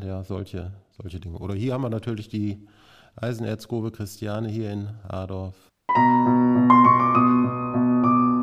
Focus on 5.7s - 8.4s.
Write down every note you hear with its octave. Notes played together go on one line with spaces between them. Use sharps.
B5
B2 A#5
B2
B2
C6
B2 C#6
D6
B2 D#6
B2
B2
B2 D6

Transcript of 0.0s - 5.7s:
Ja, solche solche Dinge. Oder hier haben wir natürlich die Eisenerzgrube Christiane hier in Adorf.